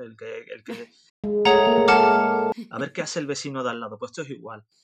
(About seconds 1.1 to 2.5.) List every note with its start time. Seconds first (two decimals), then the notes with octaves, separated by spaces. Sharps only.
1.24 G#3
1.45 A3 G#4 C#5 F#5 A#5
1.67 A#3
1.78 A3
1.88 G#3 F#5 A5 D6 F6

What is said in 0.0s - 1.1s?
El que, el que,